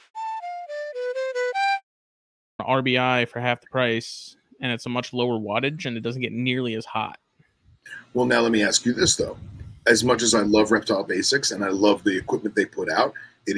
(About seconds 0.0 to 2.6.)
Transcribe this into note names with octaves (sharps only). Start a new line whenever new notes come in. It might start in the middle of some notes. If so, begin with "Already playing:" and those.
A5
F5
D5
B4
C5
B4
G5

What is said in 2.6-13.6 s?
RBI for half the price, and it's a much lower wattage, and it doesn't get nearly as hot. Well, now let me ask you this though. As much as I love Reptile Basics and I love the equipment they put out, it